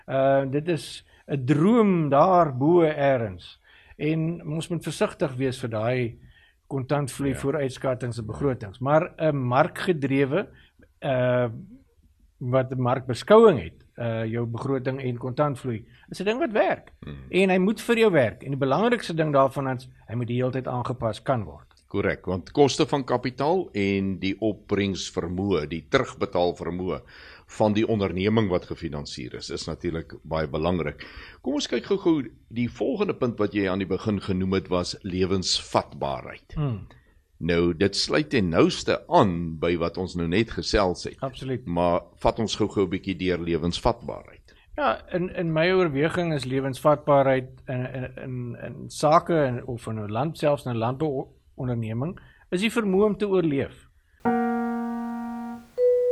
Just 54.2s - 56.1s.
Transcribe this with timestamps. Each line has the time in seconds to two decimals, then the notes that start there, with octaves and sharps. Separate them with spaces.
54.25 A#3 A#4 F#5
55.78 B4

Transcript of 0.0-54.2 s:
Uh dit is 'n droom daar bo eers. En ons moet versigtig wees vir daai kontantvloei ja. vooruitskattings en begrotings, maar 'n markgedrewe uh wat 'n markbeskouing het, uh jou begroting en kontantvloei, is 'n ding wat werk. Hmm. En hy moet vir jou werk. En die belangrikste ding daarvan is hy moet die hele tyd aangepas kan word. Korrek, want koste van kapitaal en die opbrengsvermoë, die terugbetaalvermoë van die onderneming wat gefinansier is, is natuurlik baie belangrik. Kom ons kyk gou-gou die volgende punt wat jy aan die begin genoem het was lewensvatbaarheid. Hmm. Nou dit sluit ten nouste aan by wat ons nou net gesels het. Absoluut. Maar vat ons gou-gou 'n bietjie deur lewensvatbaarheid. Ja, in in my oorweging is lewensvatbaarheid in in in, in sake en of in 'n land selfs 'n landbou onderneming is die vermoë om te oorleef.